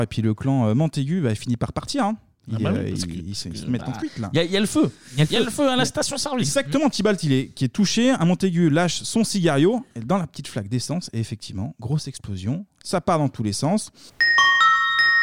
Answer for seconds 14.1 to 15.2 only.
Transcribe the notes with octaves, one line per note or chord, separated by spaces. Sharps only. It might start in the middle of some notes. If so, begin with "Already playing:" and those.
A#6
C#6
E6
A#6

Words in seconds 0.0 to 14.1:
Et puis le clan euh, Montaigu, bah, il finit par partir. hein. Il, Ah bah oui, euh, parce il- que- il se, il se met en bah, fuite là. Il y, a- il y a le feu. Il y a le feu à la station-service. Exactement, Tibalt il est, qui est touché, un Montaigu lâche son cigario dans la petite flaque d'essence et effectivement, grosse explosion, ça part dans tous les sens.